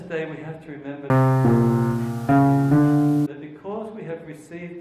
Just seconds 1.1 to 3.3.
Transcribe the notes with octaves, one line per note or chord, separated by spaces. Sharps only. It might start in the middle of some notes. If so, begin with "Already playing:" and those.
Already playing: C3
A#2
C#3
D3